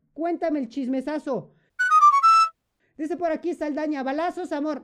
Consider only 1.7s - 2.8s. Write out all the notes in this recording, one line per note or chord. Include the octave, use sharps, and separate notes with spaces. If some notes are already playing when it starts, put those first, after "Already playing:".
F#6
D#6
D6
C#6
E6